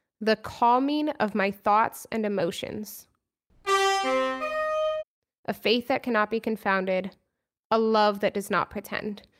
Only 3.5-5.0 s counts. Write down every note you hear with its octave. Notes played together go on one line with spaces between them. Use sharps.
G4
C4
D#5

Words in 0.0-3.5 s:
The calming of my thoughts and emotions,